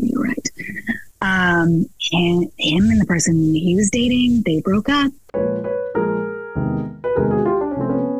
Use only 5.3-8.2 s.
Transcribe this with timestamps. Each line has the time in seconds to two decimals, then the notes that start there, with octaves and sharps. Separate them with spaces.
5.34 A#2 F3 G#3 B4 C#5
5.64 B4 C#5
5.95 A#2 F3 G#3 G#4 A#4
6.55 E2 C3 D#3 G#3
7.04 B4
7.15 E2 C3 D#3 G#3 G#4 A#4
7.31 F#4 G#4
7.45 F4 G4
7.61 D4
7.71 C#4
7.77 C3 F3 A3 C4
7.89 B3 C#4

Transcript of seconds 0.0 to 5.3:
You're right. Um, and him and the person he was dating, they broke up